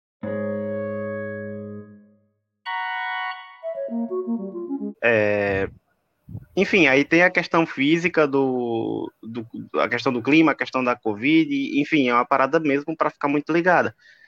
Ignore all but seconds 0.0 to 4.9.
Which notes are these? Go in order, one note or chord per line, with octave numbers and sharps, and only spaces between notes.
G#2 G#3 C#5
F#5 A#5 B5 C#6 F#6
E5
C#5
A#3
F#4
A#3
G3
F4
C#4
G#3